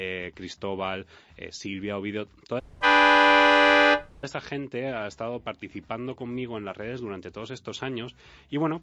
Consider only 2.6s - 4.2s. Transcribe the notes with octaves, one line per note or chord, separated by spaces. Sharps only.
D4 G#4 B4 G5